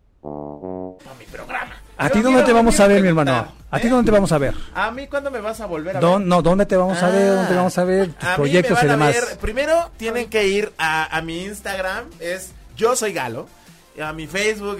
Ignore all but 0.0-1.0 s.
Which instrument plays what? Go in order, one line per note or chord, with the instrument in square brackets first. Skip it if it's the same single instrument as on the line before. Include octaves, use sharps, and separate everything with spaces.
[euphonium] D2
F#2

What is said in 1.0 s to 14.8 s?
para mi programa. ¿A ti dónde te vamos a ver, mi hermano? ¿A ti ¿eh? dónde te vamos a ver? A mí, ¿cuándo me vas a volver a ver? no, ¿dónde te vamos a ver? ¿Dónde te Ah, vamos a ver? Tus proyectos y demás. primero tienen que ir a, a mi Instagram, es Yo Soy Galo. A mi Facebook